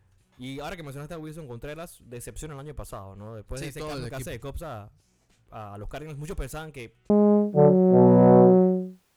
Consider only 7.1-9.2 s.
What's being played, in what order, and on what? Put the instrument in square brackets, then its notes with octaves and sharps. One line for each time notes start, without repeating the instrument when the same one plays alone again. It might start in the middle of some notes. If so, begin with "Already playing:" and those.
Already playing: [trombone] G#3
[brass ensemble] D3 [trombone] F#3
[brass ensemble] B2